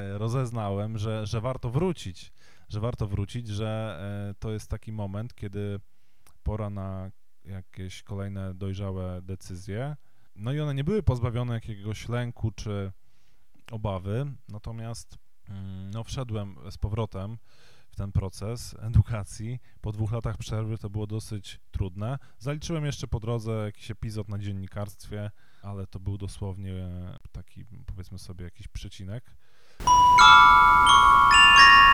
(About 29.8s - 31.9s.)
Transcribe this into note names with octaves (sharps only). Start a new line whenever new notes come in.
B5
A5 D6 E6 F6 C#7
C#6 G7
A6 D#7 F7
C#6 G#6 A#6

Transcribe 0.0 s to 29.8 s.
rozeznałem, że, że warto wrócić, że warto wrócić, że to jest taki moment, kiedy pora na jakieś kolejne dojrzałe decyzje. No i one nie były pozbawione jakiegoś lęku czy obawy, natomiast mm, no, wszedłem z powrotem w ten proces edukacji. Po dwóch latach przerwy to było dosyć trudne. Zaliczyłem jeszcze po drodze jakiś epizod na dziennikarstwie, ale to był dosłownie taki, powiedzmy sobie, jakiś przecinek.